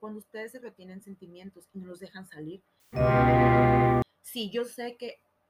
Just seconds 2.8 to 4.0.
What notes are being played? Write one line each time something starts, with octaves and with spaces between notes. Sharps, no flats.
C#2 B2 F4 G4 D#5